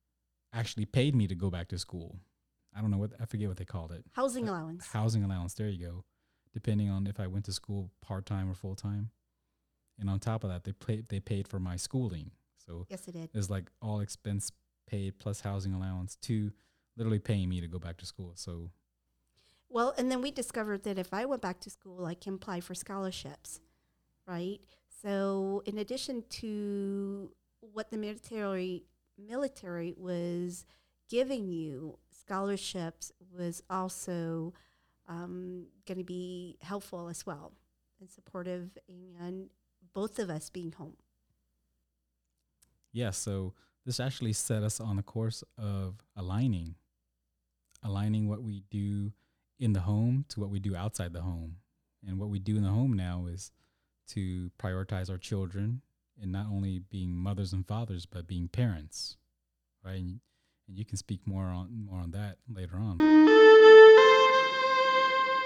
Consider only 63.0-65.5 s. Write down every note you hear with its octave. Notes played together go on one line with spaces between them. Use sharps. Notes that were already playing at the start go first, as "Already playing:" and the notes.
Already playing: D#4
A4
A4
C5
C5